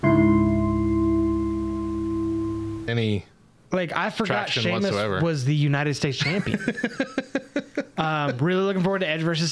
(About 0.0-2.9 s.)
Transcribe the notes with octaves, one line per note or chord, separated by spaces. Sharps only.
C#2 G#2 E4 C6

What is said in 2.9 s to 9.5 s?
any. Like I forgot Sheamus whatsoever. was the United States champion. um, really looking forward to Edge versus